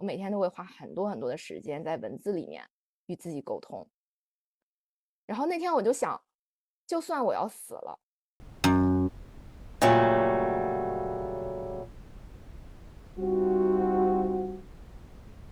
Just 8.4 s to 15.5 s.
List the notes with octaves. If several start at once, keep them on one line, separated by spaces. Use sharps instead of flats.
F#2
A#2 C#3 F#3 G3 A3
G3 C4 D#4 F4 F#4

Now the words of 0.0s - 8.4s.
我每天都会花很多很多的时间在文字里面与自己沟通。然后那天我就想，就算我要死了，